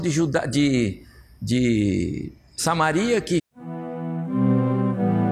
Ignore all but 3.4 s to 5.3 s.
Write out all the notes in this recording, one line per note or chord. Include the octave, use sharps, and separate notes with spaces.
E3 B3
B2 G3 C4
A2 E3 G3 B3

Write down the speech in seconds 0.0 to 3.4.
de, Juda, de, de Samaria, que